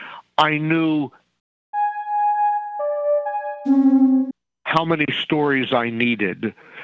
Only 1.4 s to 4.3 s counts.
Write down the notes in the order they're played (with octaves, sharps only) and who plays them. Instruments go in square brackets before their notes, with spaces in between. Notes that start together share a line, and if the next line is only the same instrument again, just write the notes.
[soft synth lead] G#5
D5
G#5
[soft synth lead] C4 [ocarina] C#4